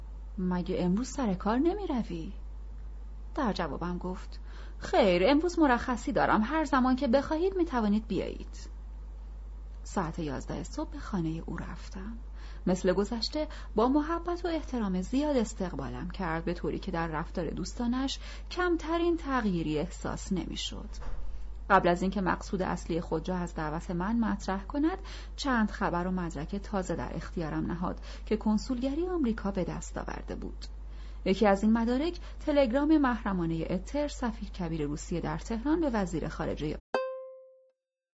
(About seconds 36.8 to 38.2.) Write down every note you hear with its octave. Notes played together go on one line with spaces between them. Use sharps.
C5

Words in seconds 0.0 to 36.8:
مگه امروز سر کار نمی روی؟ در جوابم گفت خیر امروز مرخصی دارم. هر زمان که بخواهید می توانید بیایید. ساعت یازده صبح به خانه او رفتم. مثل گذشته با محبت و احترام زیاد استقبالم کرد به طوری که در رفتار دوستانش کمترین تغییری احساس نمی‌شد. قبل از اینکه مقصود اصلی خود را از دعوت من مطرح کند چند خبر و مدرک تازه در اختیارم نهاد که کنسولگری آمریکا به دست آورده بود. یکی از این مدارک تلگرام محرمانه اتر سفیر کبیر روسیه در تهران به وزیر خارجه